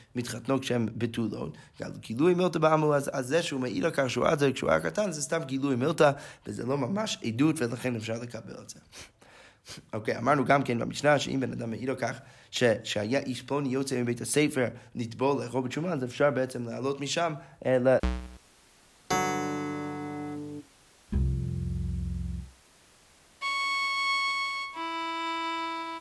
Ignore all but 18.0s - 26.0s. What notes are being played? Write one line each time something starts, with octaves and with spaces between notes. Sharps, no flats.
B1
G2 D3 F#3
C2 F2
C#6
E4